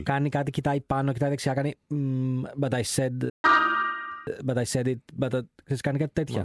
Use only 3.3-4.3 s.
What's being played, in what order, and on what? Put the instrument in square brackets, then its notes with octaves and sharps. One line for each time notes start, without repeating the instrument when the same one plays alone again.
[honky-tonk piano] D6 D#6 F6 G6 A#6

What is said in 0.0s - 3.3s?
Κάνει κάτι, κοιτάει πάνω, κοιτάει δεξιά, κάνει. «Μμμ, but I said,